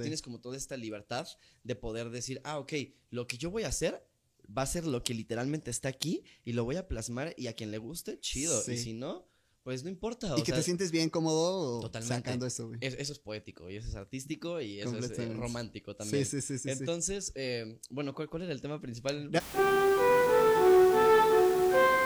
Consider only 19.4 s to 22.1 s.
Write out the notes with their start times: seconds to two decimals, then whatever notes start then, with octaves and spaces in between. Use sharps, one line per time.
19.56 G4
19.98 B4
20.30 A4
20.61 F#4
20.94 A4
21.34 F#4
21.73 C5